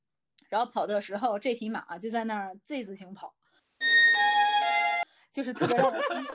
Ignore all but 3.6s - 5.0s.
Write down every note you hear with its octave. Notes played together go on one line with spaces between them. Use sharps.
A#6
G#5
F5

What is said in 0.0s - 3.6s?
然后跑的时候这匹马就在那儿 Z 字形跑，